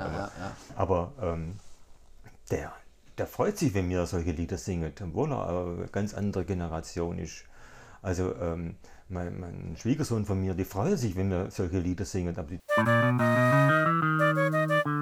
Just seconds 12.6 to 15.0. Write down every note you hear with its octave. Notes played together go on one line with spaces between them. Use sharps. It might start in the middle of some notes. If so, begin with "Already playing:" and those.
D5
A2
A#2 D5
B2
A#2 D#5
B2
C#3
D#3
E3
D#3
D5
C#5
D#5
D5
D3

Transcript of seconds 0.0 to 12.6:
Ja, aber, ja, ja. aber ähm, der, der freut sich, wenn wir solche Lieder singen, obwohl er eine ganz andere Generation ist. Also ähm, mein, mein, Schwiegersohn von mir, die freuen sich, wenn wir solche Lieder singen, aber die